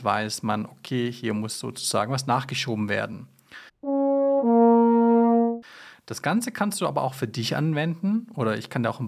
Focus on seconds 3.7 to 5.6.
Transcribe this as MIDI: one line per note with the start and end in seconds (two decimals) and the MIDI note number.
3.85 4.41 61
4.43 5.54 58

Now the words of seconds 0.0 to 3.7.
weiß man, okay, hier muss sozusagen was nachgeschoben werden.